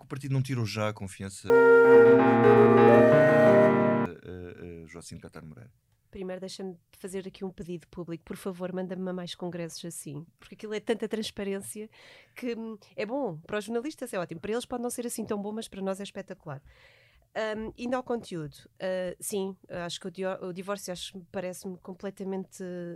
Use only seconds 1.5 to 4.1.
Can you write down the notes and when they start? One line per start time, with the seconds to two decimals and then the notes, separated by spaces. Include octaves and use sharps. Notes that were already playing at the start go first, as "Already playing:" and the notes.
Already playing: C3 A#4
1.85 C3
1.93 A#2
2.05 C3
2.19 A#2
2.31 C3
2.43 A#2 G#4
2.57 C3 G#4
2.69 G4
2.77 A#2
2.82 G#4
2.89 D5
2.94 C3 D#5
3.12 D3
3.28 A#2
3.46 G3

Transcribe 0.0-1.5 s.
que o partido não tirou já a confiança